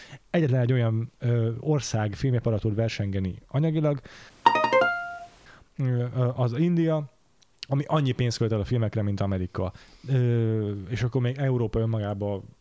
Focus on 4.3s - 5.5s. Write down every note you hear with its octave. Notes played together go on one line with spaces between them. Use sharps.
A#5
D#5
A#5
C5
F5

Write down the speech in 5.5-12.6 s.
ö, az India, ami annyi pénzt költ el a filmekre, mint Amerika. Ö, és akkor még Európa önmagában